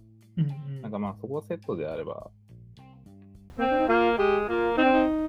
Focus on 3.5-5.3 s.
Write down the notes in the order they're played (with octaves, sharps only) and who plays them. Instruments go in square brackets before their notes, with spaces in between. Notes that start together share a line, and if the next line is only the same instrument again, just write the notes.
[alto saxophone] A#3 [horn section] C4
[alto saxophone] D4
D#4
[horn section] A#3 [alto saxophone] F4
[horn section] G#3 [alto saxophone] G4
[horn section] A#3 [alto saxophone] F4
[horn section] C4 [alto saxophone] D#4
[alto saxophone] D4
D#4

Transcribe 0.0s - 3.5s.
うんうん。なんかまあそこセットであれば、